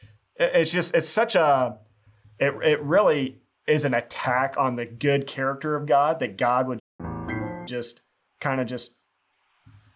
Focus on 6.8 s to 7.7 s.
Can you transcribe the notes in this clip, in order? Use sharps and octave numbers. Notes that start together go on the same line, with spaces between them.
A1 E2
B1 A2 G6 B6 C7
F3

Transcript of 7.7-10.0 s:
just kind of just